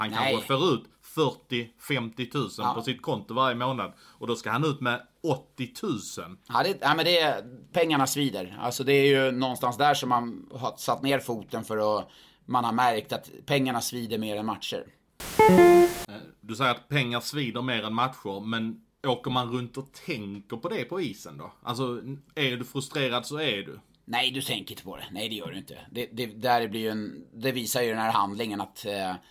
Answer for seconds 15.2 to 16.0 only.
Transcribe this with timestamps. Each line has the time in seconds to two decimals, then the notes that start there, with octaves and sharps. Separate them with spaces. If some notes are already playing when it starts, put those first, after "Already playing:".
15.39 A4
15.49 F#3
15.58 F4